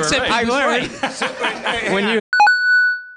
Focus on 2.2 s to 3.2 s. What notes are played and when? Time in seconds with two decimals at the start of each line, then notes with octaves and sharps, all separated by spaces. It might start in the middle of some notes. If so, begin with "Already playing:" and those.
2.33 F#6
2.40 G#5
2.47 F#6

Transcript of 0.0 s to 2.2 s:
except right. he was I right. learned. when you